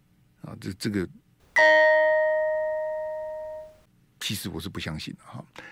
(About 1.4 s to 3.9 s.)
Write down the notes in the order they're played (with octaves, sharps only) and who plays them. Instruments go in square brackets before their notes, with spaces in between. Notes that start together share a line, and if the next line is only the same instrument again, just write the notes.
[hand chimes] D#5 A#5 A#6 B6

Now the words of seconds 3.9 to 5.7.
其实我是不相信的哈。